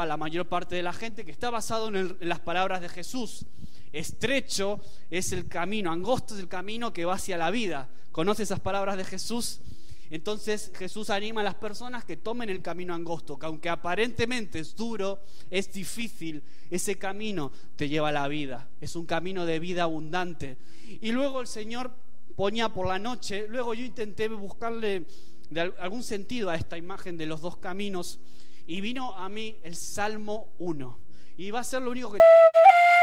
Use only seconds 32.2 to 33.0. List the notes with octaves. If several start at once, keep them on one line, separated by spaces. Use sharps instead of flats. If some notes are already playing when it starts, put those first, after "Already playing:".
Already playing: E5
E5
G5
F5